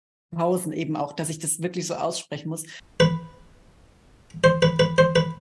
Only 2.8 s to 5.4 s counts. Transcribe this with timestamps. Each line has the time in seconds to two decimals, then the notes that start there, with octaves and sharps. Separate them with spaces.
3.00 B4
4.44 C5
4.62 B4
4.79 B4
4.98 C5
5.16 B4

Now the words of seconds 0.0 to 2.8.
Pausen eben auch, dass ich das wirklich so aussprechen muss.